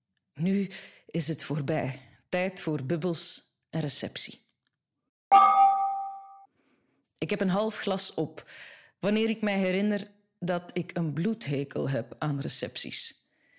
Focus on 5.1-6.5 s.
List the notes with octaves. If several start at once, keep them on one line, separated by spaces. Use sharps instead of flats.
G5 D6 D#6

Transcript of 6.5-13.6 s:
Ik heb een half glas op wanneer ik mij herinner dat ik een bloedhekel heb aan recepties.